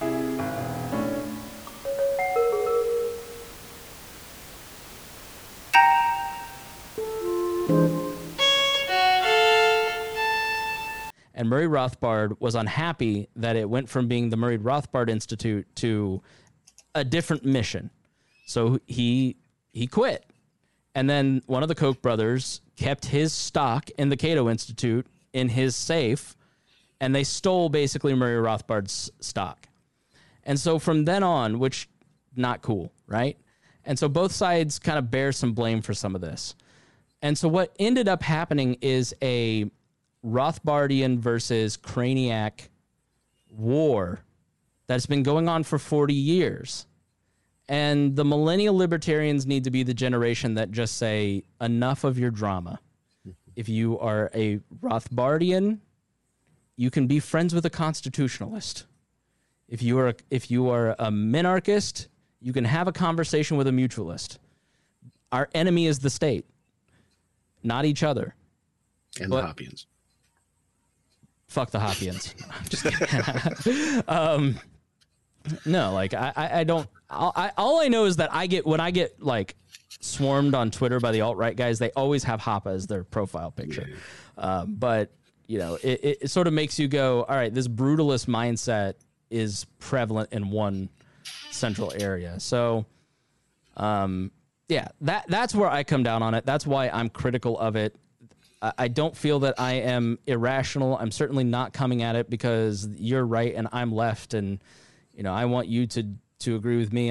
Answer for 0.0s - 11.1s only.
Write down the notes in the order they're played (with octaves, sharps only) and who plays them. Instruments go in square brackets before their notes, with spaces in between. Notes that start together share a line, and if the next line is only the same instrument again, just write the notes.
[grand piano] C2 E4 G#4
G#1
E1
A2 C#4 D4
[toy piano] D6
C#5
C#5
F#5
A#4
G#4
A#4
[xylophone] G5 A#5 G6 A#6 C#7 E7
[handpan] A4
[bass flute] F4
[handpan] E3 D4 C5 [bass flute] G#3
[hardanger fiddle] C#5
F#4
A4 F5
A5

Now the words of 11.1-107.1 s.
And Murray Rothbard was unhappy that it went from being the Murray Rothbard Institute to a different mission. So he he quit. And then one of the Koch brothers kept his stock in the Cato Institute in his safe, and they stole basically Murray Rothbard's stock. And so from then on, which not cool, right? And so both sides kind of bear some blame for some of this. And so what ended up happening is a Rothbardian versus Craniac war that's been going on for 40 years. And the millennial libertarians need to be the generation that just say, enough of your drama. If you are a Rothbardian, you can be friends with a constitutionalist. If you are if you are a minarchist, you can have a conversation with a mutualist. Our enemy is the state, not each other. and But- the Hoppians. Fuck the Hoppians. I'm just kidding. um, no, like I, I, I don't. I'll- I, all I know is that I get when I get like swarmed on Twitter by the alt right guys. They always have Hoppe as their profile picture, um, but you know, it, it sort of makes you go, all right, this brutalist mindset is prevalent in one central area. So, um, yeah, that that's where I come down on it. That's why I'm critical of it. I, don't feel that I am irrational. I'm certainly not coming at it because you're right and I'm left, and you know I want you to to agree with me.